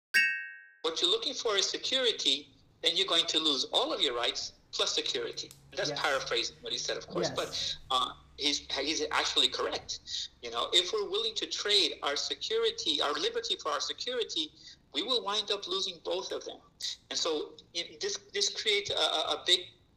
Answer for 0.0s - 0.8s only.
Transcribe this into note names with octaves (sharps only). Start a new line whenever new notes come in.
G6 G#6 A#6 C#7 E7 F7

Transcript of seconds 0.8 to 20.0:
what you're looking for is security, then you're going to lose all of your rights plus security. That's yes. paraphrasing what he said, of course, yes. but uh, he's he's actually correct. You know, if we're willing to trade our security, our liberty for our security, we will wind up losing both of them. And so this this creates a, a big